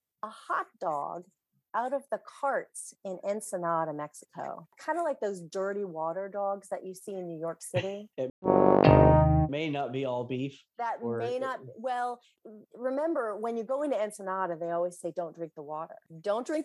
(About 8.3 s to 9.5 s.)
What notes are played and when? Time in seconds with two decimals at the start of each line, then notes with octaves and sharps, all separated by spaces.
8.45 G1 F#3
8.85 D#2 C3 D#3 D4 D#4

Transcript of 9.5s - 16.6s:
may not be all beef. that Or- may not well remember when you go into ensenada they always say don't drink the water don't drink